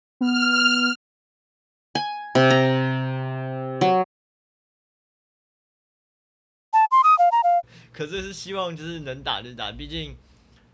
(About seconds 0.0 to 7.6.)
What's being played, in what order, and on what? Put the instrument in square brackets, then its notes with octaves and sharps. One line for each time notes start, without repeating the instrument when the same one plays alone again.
[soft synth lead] B3 [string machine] F6
[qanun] G#5
C3
A#5
F#3
[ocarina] A5
C6
D#6
F5
A#5
F5